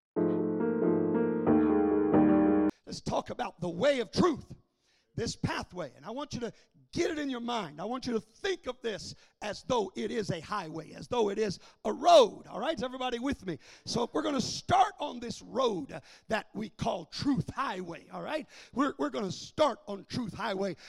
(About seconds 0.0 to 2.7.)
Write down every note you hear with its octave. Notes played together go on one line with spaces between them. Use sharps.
G#2 F3 A3
A3
A#3
G#2 F3 A3
A#3
D#2 D#3 A3
G#3
G#3
D#2 D#3 G3
G3
G#3